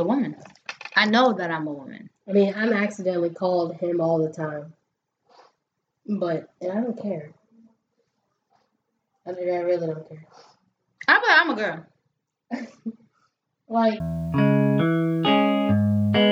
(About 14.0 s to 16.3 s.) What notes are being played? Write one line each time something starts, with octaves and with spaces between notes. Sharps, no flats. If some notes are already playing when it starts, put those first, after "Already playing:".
Already playing: E2
C#3 G#3
E3
G#3 C#4 G#4
G#2
G#3 B3